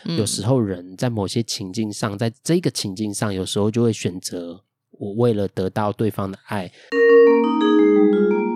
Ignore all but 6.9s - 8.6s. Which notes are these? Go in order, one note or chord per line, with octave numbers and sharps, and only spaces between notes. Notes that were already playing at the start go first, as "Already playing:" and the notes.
C#4 A#4
C#4
A#3
D#4
D#4 G#4
G#3 G#4
G3
F4
A#3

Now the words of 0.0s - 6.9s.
有时候人在某些情境上，在这个情境上，有时候就会选择我为了得到对方的爱。